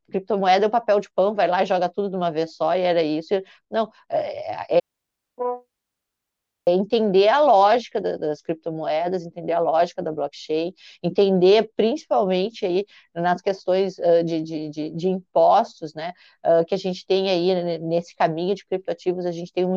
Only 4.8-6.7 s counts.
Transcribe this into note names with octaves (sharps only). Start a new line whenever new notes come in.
B3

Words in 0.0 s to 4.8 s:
criptomoeda é um papel de pão, vai lá e joga tudo de uma vez só e era isso. Não, é,